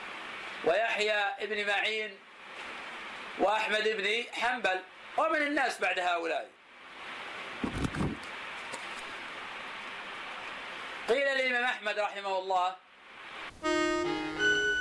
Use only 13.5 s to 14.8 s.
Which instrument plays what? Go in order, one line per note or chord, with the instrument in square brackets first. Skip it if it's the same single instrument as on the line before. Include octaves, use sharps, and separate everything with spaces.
[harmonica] D#4 [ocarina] F4
[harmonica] D#3 [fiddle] G#4
[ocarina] G#4 [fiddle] F#6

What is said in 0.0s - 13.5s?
ويحيى بن معين وأحمد بن حنبل ومن الناس بعد هؤلاء. قيل للإمام أحمد رحمه الله